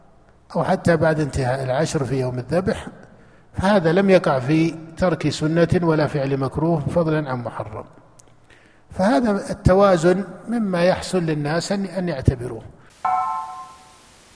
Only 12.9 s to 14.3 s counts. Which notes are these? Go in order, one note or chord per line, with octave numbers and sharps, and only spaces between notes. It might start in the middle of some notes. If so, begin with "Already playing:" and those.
F#5 A5 C6 E6